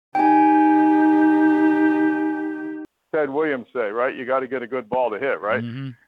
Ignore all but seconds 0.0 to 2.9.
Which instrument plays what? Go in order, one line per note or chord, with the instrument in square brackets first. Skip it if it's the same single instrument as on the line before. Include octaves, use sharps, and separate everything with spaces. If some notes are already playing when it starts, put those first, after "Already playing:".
[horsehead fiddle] D#4 G4 [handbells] G5 G#5